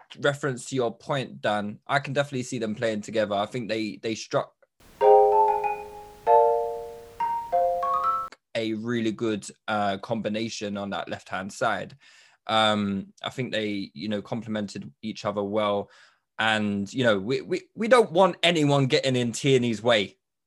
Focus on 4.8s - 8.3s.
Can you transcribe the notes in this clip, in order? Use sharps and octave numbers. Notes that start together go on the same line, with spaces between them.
G#4 C5 D#5 G5 A#5
A5
G#5
G#5
A#4 D5 F5 A5
A#5
C5 F5
C#6
D#6
E6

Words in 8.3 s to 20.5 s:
a really good uh, combination on that left hand side. Um, I think they, you know, complemented each other well. And, you know, we, we, we don't want anyone getting in Tierney's way.